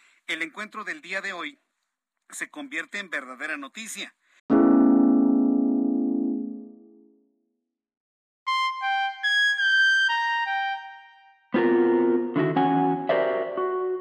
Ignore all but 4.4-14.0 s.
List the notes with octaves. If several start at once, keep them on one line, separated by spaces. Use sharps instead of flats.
A3 B3 C#4 E4 G#4
C6
G5
G#6
G6
A#5
G5
B3 C4 F4 F#4 A#4
D3 D#3 E4 F#4
E2 C#4 F#4 F#5 G#5
F#4 G4 A#4 C5 D5 E5
F#4